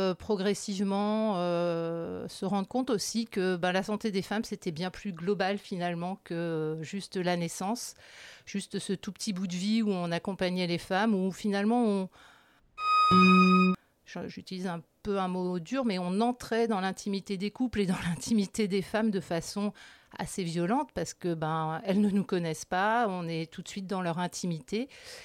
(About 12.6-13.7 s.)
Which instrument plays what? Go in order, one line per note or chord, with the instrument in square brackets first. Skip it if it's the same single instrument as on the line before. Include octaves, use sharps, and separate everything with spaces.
[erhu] D#6
[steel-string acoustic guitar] F#3